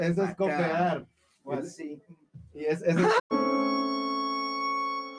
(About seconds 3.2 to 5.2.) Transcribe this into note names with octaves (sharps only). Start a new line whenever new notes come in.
A3 C4 C#4 C#6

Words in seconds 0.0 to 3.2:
eso es Acá. copiar. O así. Y es, es-